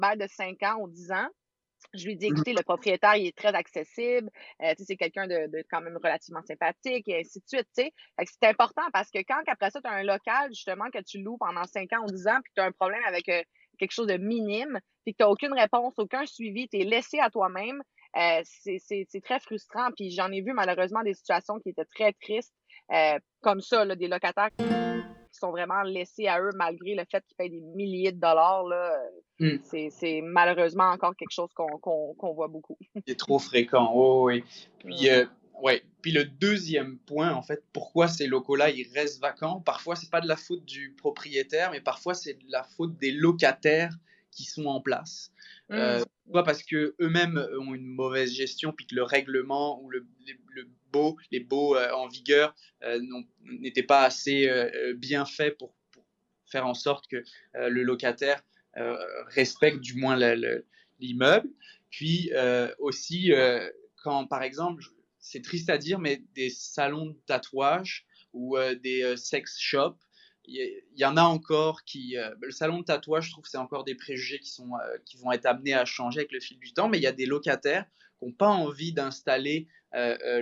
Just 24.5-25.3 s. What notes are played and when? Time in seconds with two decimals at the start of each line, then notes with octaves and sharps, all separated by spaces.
24.59 A#3
24.63 F3
24.67 A3
24.70 F4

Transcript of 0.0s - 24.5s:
bail de 5 ans ou 10 ans, je lui dis, mmh. écoutez, le propriétaire, il est très accessible, euh, c'est quelqu'un de, de, quand même relativement sympathique, et ainsi de suite, tu sais. C'est important parce que quand après ça, tu as un local, justement, que tu loues pendant 5 ans ou 10 ans, puis tu as un problème avec euh, quelque chose de minime, puis que tu n'as aucune réponse, aucun suivi, tu es laissé à toi-même, euh, c'est très frustrant. Puis j'en ai vu malheureusement des situations qui étaient très tristes, euh, comme ça, là, des locataires